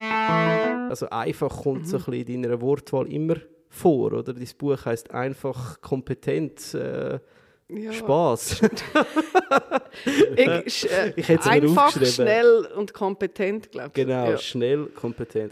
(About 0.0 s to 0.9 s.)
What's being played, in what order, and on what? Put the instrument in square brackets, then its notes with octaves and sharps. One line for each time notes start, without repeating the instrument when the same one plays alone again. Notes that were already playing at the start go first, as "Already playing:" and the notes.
Already playing: [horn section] A3
[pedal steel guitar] A4
E3
E4
B3